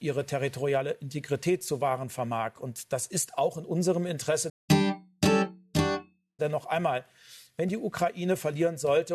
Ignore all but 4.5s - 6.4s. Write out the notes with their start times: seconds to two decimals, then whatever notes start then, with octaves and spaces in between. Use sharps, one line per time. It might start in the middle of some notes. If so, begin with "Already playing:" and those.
4.70 G3 D4 G4
5.23 G3 C#4 F#4 A4
5.75 G3 D4 F#4